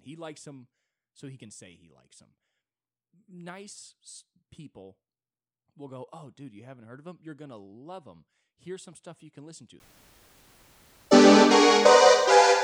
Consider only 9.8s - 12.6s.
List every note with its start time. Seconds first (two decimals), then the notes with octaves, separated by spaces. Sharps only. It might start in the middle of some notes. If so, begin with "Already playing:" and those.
11.11 G#3 B3 D4 G4 A4 D5
11.51 G#4 A#4 F#5 C#6
11.85 B4 C5 D5 D#5 F#5 A#5
12.27 G4 B4 F5 G#5 A5